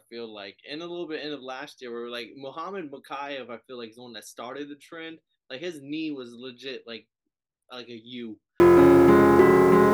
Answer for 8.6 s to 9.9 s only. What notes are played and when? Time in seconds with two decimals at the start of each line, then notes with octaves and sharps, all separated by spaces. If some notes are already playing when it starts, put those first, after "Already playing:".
Already playing: F1 F4
8.77 C#3
9.08 G#3
9.39 F1 F#4
9.72 G#3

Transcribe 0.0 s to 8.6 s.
I feel like, and a little bit end of last year, where like Muhammad Mokaev, I feel like is the one that started the trend. Like his knee was legit, like like a U.